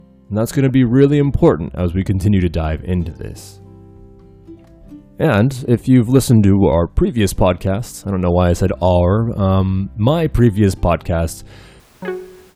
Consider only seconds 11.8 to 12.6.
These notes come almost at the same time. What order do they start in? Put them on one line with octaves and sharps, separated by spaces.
F#3 G#4 F#4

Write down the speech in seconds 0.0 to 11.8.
And that's going to be really important as we continue to dive into this. And if you've listened to our previous podcasts, I don't know why I said our, um, my previous podcast,